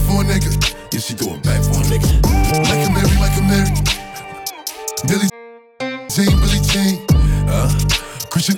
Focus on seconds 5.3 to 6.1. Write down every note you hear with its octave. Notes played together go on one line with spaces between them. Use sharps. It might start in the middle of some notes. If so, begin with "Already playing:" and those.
Already playing: A#3
C4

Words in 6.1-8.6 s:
Jean, Billy Jean. Uh, Christian